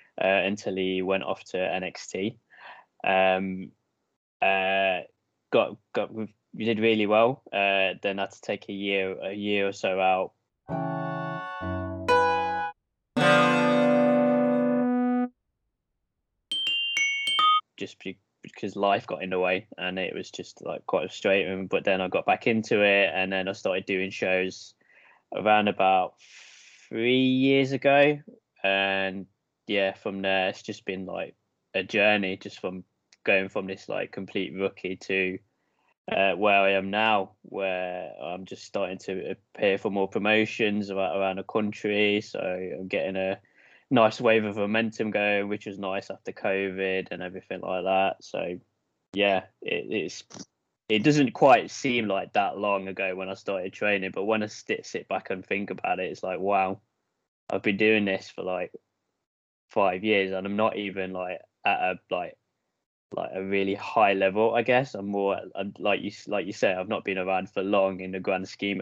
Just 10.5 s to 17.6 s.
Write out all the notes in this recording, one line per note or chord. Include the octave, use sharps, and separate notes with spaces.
C#3 E3 C#5 F#5 G5 A5
F#2 E4
C4 B4 G#5
D3 F3 B3
G7
F7
C#7
G7
D#6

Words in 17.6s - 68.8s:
just because life got in the way and it was just like quite frustrating. But then I got back into it and then I started doing shows around about three years ago. And yeah, from there it's just been like a journey, just from going from this like complete rookie to uh, where I am now, where I'm just starting to appear for more promotions around, the country. So I'm getting a nice wave of momentum going, which was nice after COVID and everything like that. So yeah, it, it's it doesn't quite seem like that long ago when I started training, but when I sit sit back and think about it, it's like wow, I've been doing this for like five years, and I'm not even like at a like like a really high level. I guess I'm more like you like you say, I've not been around for long in the grand scheme